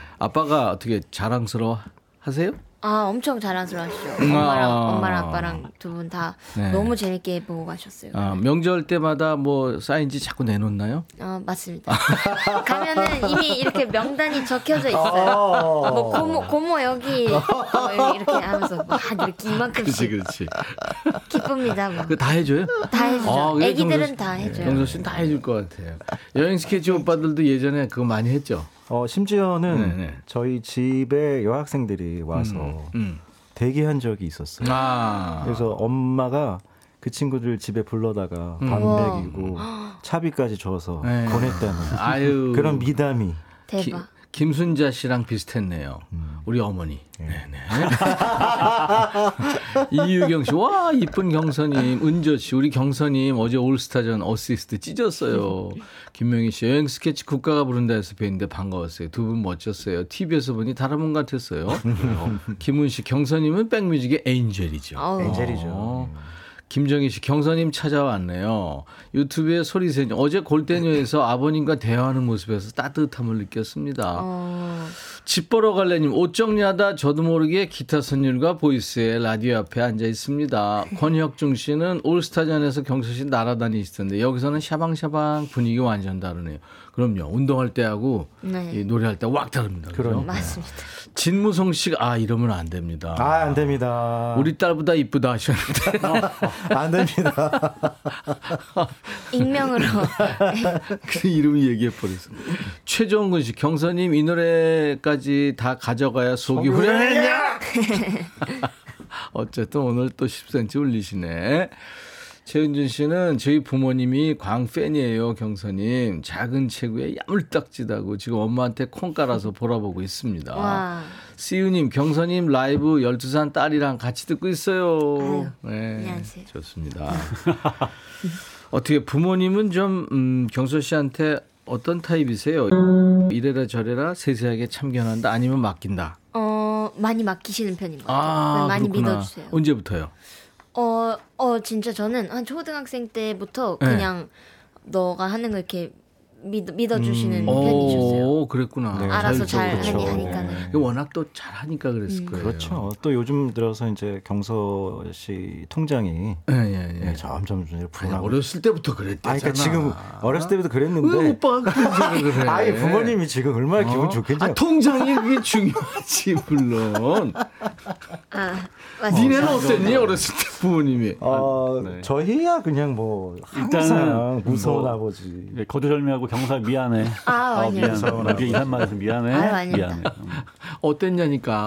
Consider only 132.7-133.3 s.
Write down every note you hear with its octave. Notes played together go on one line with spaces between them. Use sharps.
F#3